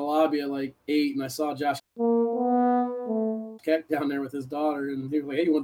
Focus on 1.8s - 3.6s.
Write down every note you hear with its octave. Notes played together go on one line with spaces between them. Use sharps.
A#3
B3
A3